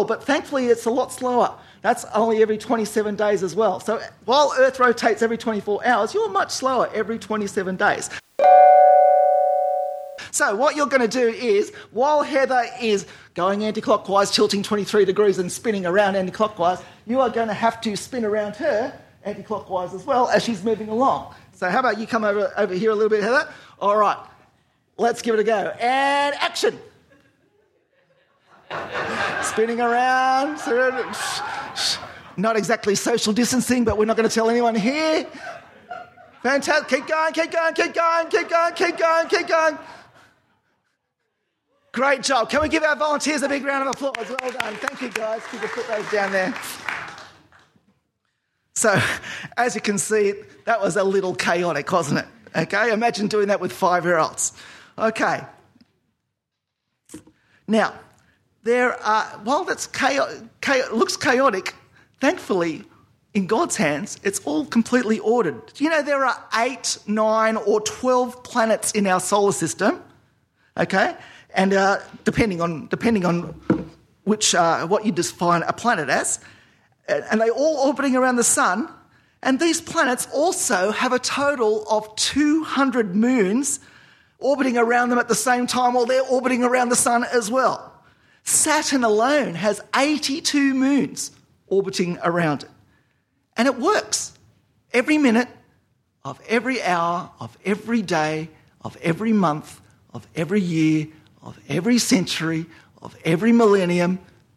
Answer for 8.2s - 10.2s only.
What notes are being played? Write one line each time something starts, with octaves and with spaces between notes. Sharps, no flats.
C#5 D5 F#5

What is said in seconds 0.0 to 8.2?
But thankfully, it's a lot slower. That's only every 27 days as well. So while Earth rotates every 24 hours, you're much slower every 27 days.